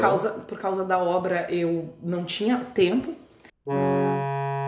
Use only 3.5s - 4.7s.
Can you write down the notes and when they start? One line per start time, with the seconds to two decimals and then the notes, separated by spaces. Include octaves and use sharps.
3.67 C#3 F#3 C#4 G#4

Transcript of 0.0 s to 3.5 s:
causa, por causa da obra, eu não tinha tempo.